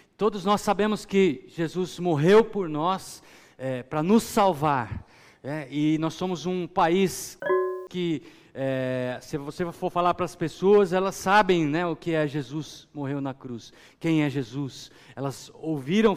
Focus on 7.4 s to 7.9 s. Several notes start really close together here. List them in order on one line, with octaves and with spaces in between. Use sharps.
C#5 D5 F#4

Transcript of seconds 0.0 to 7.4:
Todos nós sabemos que Jesus morreu por nós é, para nos salvar. É, e nós somos um país